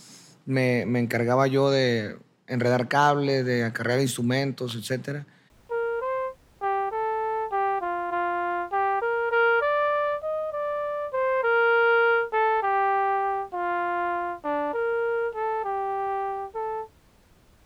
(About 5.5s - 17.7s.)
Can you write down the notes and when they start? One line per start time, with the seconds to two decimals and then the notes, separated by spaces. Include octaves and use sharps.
5.71 A#4
6.01 C5
6.62 G4
6.91 A4
7.52 G4
7.81 F4
8.11 F4
8.72 G4
9.02 A#4
9.32 A#4
9.62 D5
10.22 D#5
10.53 D5
11.13 C5
11.43 A#4
12.33 A4
12.63 G4
13.54 F4
14.44 D4
14.74 A#4
15.35 A4
15.64 G4
16.55 A4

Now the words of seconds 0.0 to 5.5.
Me, me encargaba yo de enredar cables, de acarrear instrumentos, etc.